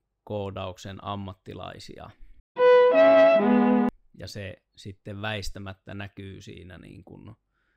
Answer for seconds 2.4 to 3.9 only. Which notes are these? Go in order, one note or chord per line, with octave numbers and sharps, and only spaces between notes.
B4
C#4 E5
G#3 B3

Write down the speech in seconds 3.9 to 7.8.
Ja se sitten väistämättä näkyy siinä, niin kuin,